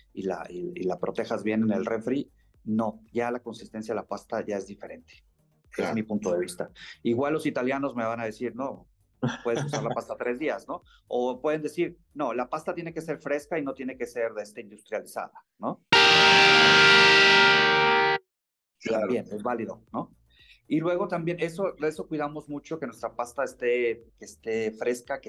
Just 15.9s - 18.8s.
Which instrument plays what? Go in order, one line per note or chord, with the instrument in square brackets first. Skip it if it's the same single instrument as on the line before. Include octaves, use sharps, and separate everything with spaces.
[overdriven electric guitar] G4 A#4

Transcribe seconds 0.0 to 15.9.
y la, y, y la protejas bien en el refri, no, ya la consistencia de la pasta ya es diferente. Claro. Es mi punto de vista. Igual los italianos me van a decir, no, puedes usar la pasta tres días, ¿no? O pueden decir, no, la pasta tiene que ser fresca y no tiene que ser de este, industrializada, ¿no?